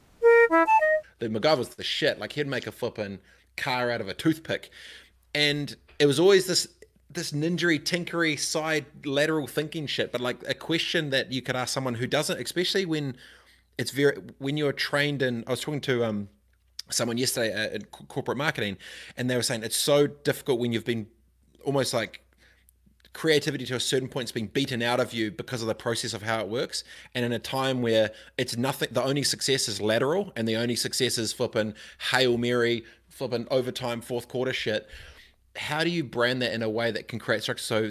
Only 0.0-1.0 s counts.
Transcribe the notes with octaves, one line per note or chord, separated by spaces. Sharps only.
A#4
E4
A5
D#5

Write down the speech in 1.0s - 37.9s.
the MacGyver was the shit. Like he'd make a flipping car out of a toothpick, and it was always this this ninjery tinkery side lateral thinking shit but like a question that you could ask someone who doesn't especially when it's very when you're trained in i was talking to um someone yesterday at corporate marketing and they were saying it's so difficult when you've been almost like creativity to a certain point is being beaten out of you because of the process of how it works. And in a time where it's nothing the only success is lateral and the only success is flipping hail mary flipping overtime fourth quarter shit how do you brand that in a way that can create structure?